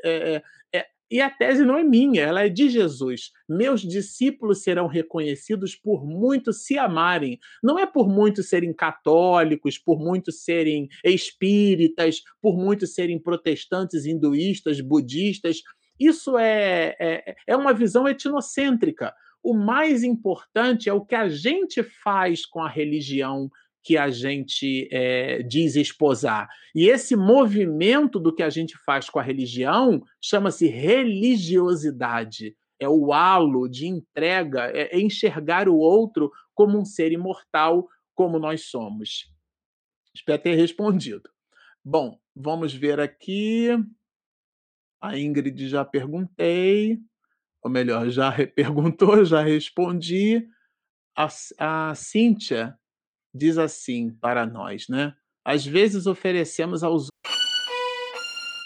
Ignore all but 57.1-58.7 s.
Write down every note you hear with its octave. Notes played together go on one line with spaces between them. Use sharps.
F#6
B4
F6